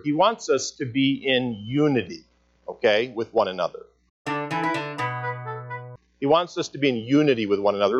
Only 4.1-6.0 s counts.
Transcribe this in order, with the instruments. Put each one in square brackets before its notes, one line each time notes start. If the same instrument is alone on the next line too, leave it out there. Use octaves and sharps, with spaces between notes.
[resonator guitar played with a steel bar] D3 D4 [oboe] D5
[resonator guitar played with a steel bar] E3 E4 [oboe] A4
[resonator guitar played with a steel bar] E4 [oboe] B4
[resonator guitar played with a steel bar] D3 D4
[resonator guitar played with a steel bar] B2 B3 [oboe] B4
[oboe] B4
A4
B4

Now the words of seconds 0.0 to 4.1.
He wants us to be in unity, okay, with one another.